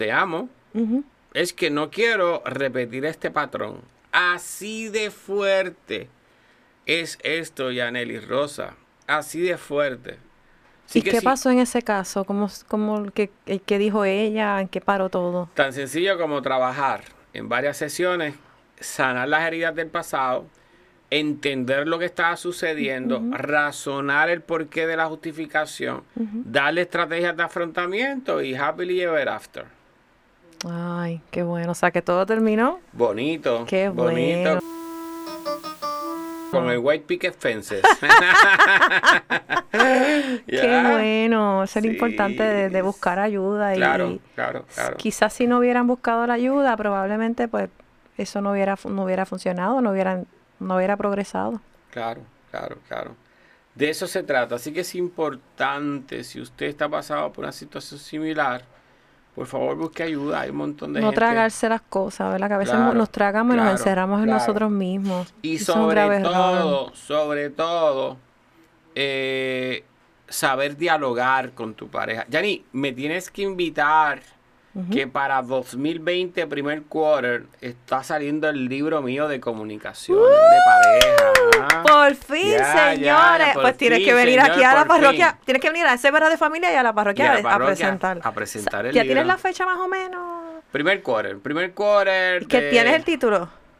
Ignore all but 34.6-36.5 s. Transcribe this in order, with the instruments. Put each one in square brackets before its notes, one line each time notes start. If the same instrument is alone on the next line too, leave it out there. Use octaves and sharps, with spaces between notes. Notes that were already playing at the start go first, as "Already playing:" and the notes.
Already playing: [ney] E4
[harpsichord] D#4
D4
D#4
D4
[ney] E4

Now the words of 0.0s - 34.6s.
te amo. ujú. Es que no quiero repetir este patrón. Así de fuerte es esto, Yaneli Rosa. Así de fuerte. Así ¿Y que qué sí, pasó en ese caso? ¿Cómo, cómo, qué, qué- qué dijo ella? ¿En qué paró todo? Tan sencillo como trabajar en varias sesiones, sanar las heridas del pasado, entender lo que estaba sucediendo, razonar el porqué de la justificación, darle estrategias de afrontamiento y happily ever after. Ay, qué bueno. O sea, que todo terminó. Bonito. Qué bonito, bueno.